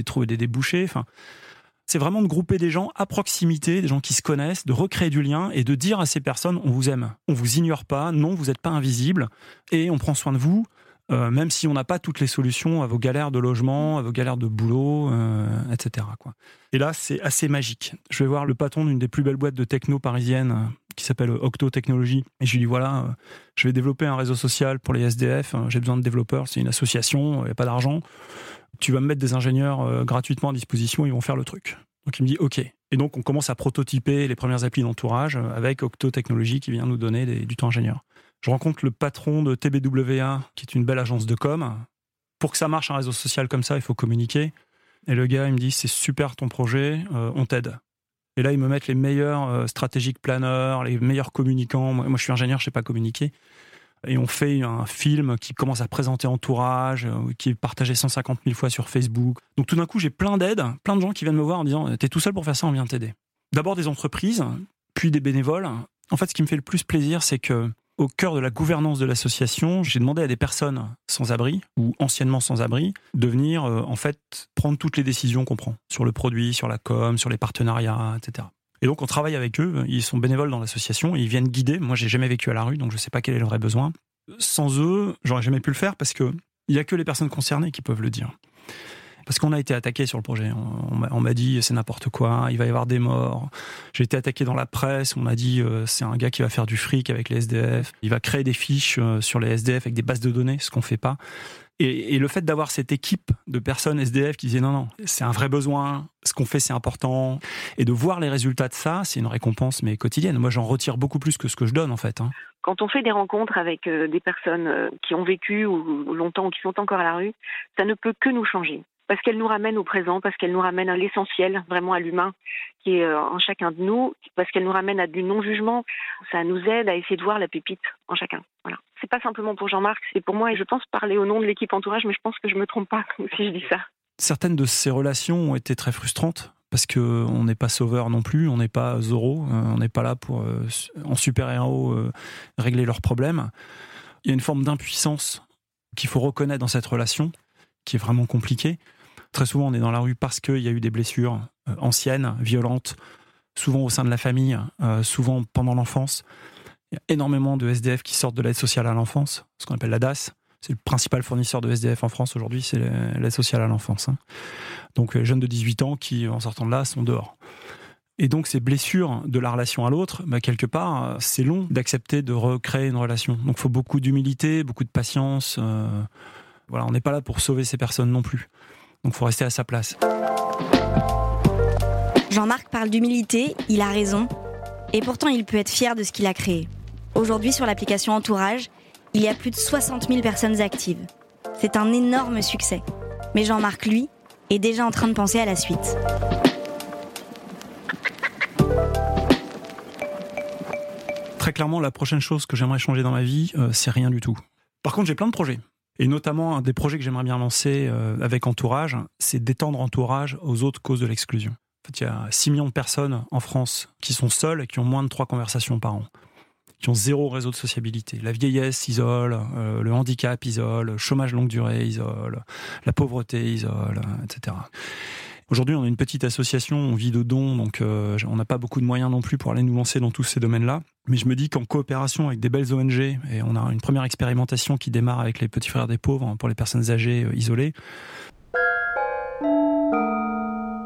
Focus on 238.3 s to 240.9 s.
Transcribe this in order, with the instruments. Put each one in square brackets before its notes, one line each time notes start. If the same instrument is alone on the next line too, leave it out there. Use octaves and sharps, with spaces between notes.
[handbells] B4 F5 F6 G6 G#6
C5 D5 G#5
D4 E5
A3 A#4 F#5 D#6 D7